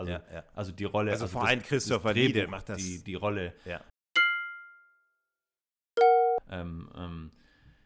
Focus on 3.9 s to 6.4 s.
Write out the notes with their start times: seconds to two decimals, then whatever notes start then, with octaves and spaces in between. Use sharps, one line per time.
4.16 F6 C7 F#7
5.97 A#4 F#5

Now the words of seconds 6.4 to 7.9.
ähm, ähm,